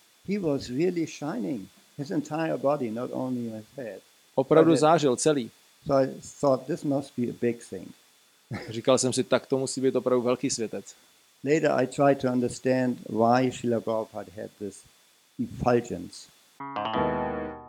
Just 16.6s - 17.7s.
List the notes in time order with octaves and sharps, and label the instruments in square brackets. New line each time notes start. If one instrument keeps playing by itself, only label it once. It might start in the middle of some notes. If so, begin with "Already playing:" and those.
Already playing: [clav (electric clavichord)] C#3
G#2
A2
[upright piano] D#2 D#3 G#3 B3 E4 [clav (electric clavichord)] B2